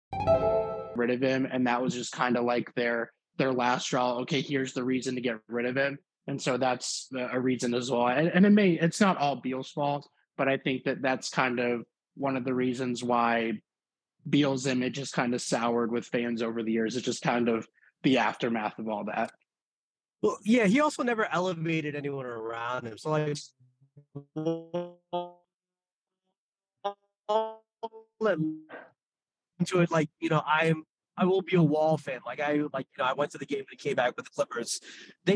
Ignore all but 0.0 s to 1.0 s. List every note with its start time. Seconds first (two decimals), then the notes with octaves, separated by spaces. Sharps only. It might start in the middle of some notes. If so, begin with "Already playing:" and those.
0.13 G5
0.20 G#5
0.27 E5
0.34 C5
0.41 A4